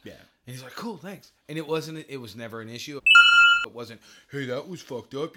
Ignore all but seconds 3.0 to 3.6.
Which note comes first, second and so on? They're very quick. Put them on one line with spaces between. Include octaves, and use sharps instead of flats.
E7 F#7 F6